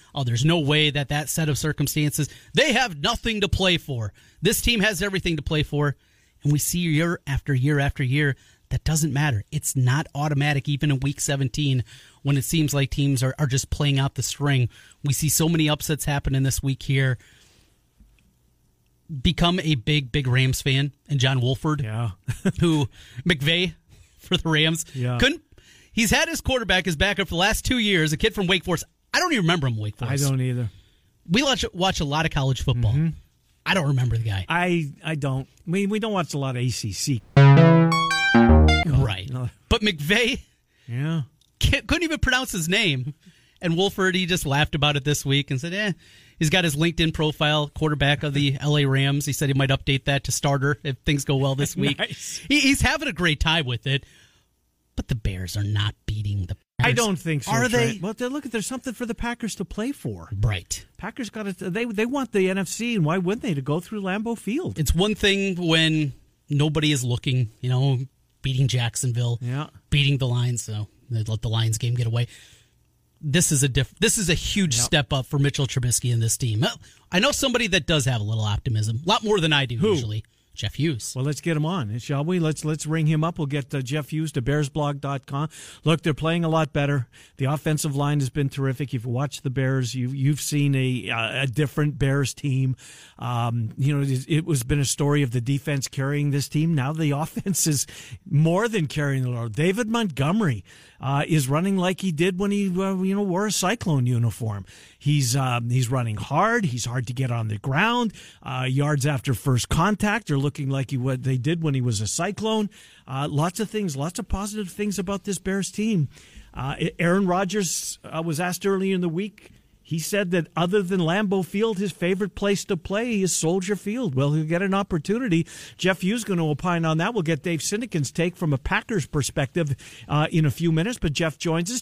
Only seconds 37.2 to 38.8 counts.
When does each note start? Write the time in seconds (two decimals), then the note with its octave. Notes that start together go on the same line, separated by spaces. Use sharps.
37.37 C#3
37.57 E3
37.92 C#6
38.11 G5
38.34 A#2
38.49 D#2
38.68 F5